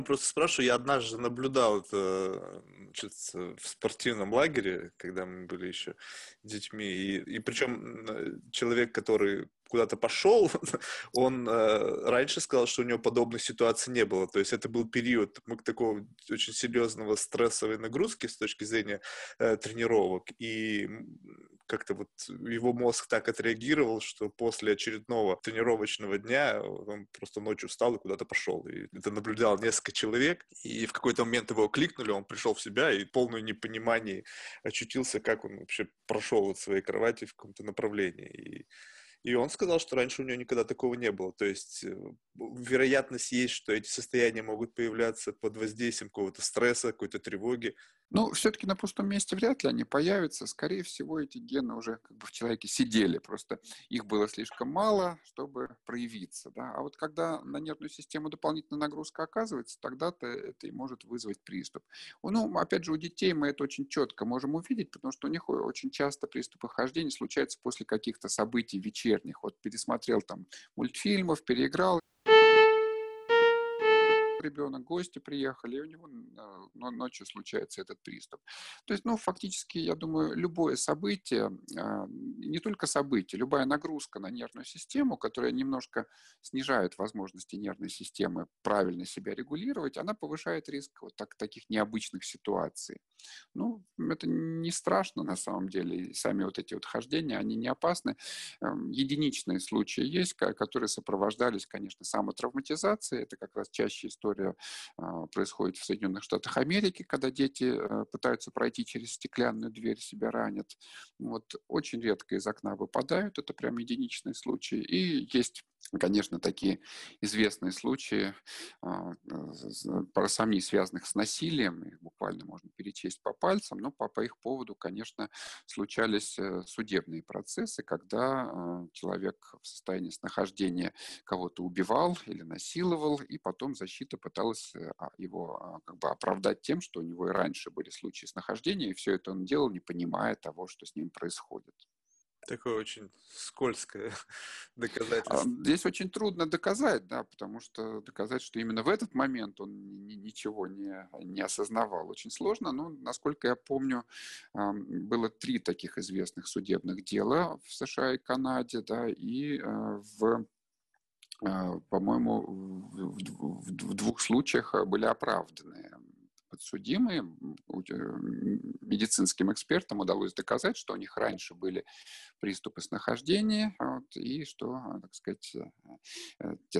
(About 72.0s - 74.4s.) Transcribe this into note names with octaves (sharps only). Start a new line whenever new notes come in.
A4
A#4
A4